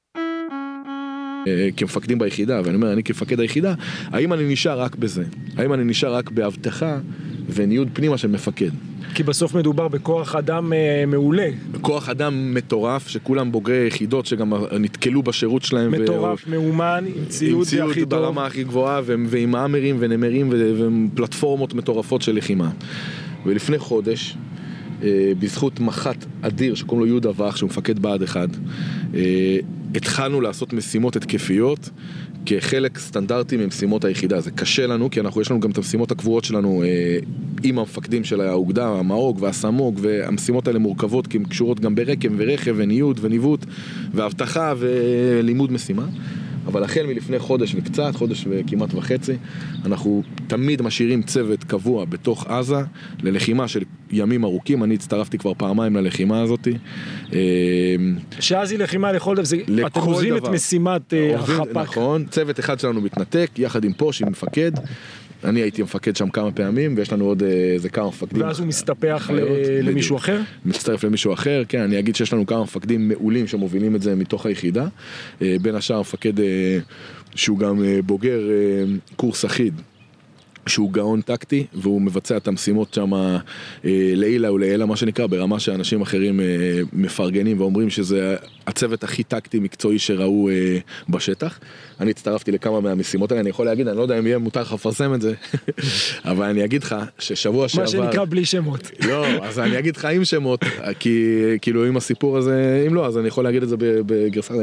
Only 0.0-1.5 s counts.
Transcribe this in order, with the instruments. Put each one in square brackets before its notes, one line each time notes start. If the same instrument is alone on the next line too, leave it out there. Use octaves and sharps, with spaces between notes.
[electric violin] E4
C#4
C#4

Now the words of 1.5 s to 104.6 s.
כמפקדים ביחידה, ואני אומר, אני כמפקד היחידה, האם אני נשאר רק בזה? האם אני נשאר רק באבטחה וניוד פנימה של מפקד? כי בסוף מדובר בכוח אדם אה, מעולה. כוח אדם מטורף, שכולם בוגרי יחידות שגם נתקלו בשירות שלהם. מטורף, ו... מאומן, עם ציוד, עם ציוד הכי טוב. ברמה הכי גבוהה, ו... ועם האמרים ונמרים ופלטפורמות מטורפות של לחימה. ולפני חודש, בזכות מח"ט אדיר שקוראים לו יהודה וך, שהוא מפקד בה"ד 1, אה, התחלנו לעשות משימות התקפיות כחלק סטנדרטי ממשימות היחידה. זה קשה לנו, כי אנחנו, יש לנו גם את המשימות הקבועות שלנו אה, עם המפקדים של האוגדה, המאוג והסמוג, והמשימות האלה מורכבות כי הן קשורות גם ברקם ורכב וניוד וניווט ואבטחה ולימוד משימה. אבל החל מלפני חודש וקצת, חודש וכמעט וחצי, אנחנו תמיד משאירים צוות קבוע בתוך עזה ללחימה של ימים ארוכים, אני הצטרפתי כבר פעמיים ללחימה הזאת. אה, שאז היא לחימה לכל דבר, אתם עוזבים את משימת אה, החפ"ק. נכון, צוות אחד שלנו מתנתק, יחד עם פוש, עם מפקד. אני הייתי מפקד שם כמה פעמים, ויש לנו עוד אה, איזה כמה מפקדים. ואז הוא מסתפח למישהו אחר? מצטרף למישהו אחר, כן, אני אגיד שיש לנו כמה מפקדים מעולים שמובילים את זה מתוך היחידה. אה, בין השאר מפקד אה, שהוא גם בוגר קורס אחיד. שהוא גאון טקטי והוא מבצע את המשימות שם אה, לעילה ולעילה מה שנקרא ברמה שאנשים אחרים אה, מפרגנים ואומרים שזה הצוות הכי טקטי מקצועי שראו אה, בשטח. אני הצטרפתי לכמה מהמשימות האלה, אני יכול להגיד, אני לא יודע אם יהיה מותר לך לפרסם את זה, אבל אני אגיד לך ששבוע שעבר... מה שנקרא בלי שמות. לא, אז אני אגיד לך עם שמות, כי כאילו עם הסיפור הזה, אם לא, אז אני יכול להגיד את זה בגרסה, אני